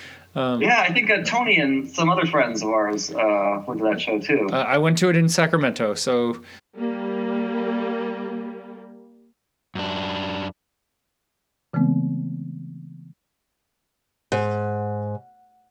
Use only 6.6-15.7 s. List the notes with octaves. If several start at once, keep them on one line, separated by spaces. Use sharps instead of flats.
G3 A#3
F#2 D4
C#3 E3 G#3 A3 B3 C4
G#2